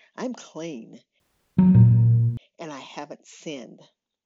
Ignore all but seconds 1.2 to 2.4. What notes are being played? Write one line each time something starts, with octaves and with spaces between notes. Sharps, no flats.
F#3
A#2